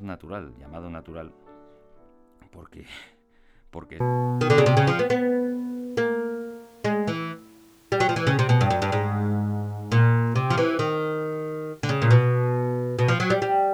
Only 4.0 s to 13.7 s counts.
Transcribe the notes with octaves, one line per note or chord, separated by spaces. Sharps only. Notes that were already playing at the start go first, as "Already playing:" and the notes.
Already playing: B2
D#3
D3
C#3
C3
C#3
F3
B3
B3
A#3
G#3
E3
G3
F#3
F3
E3
C#3
C3
B2
G2
F#2
G2
G#2
A#2
C3
F3
E3
D#3
D3
C#3
A#2
B2
B2
F3
F#3
G3
G3